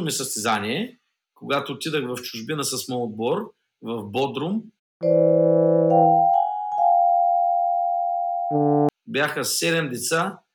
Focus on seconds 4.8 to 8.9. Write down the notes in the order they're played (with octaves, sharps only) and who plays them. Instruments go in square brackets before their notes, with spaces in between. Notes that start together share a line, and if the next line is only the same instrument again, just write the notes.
[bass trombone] E3 [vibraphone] C5 D5
[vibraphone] F5 G5
F#5 G#5
G#5
F5 G5
[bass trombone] D3